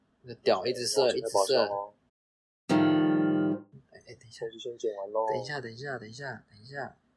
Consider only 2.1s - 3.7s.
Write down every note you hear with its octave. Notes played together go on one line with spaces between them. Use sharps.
A2 D#3 F3 G3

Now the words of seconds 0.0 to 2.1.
那个屌一直射，一直射。哦，